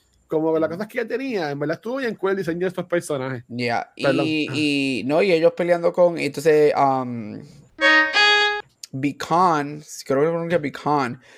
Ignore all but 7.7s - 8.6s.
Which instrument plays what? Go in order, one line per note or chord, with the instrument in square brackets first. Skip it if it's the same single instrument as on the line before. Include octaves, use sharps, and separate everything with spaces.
[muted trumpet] D#4 [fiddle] C#5
[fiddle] G#4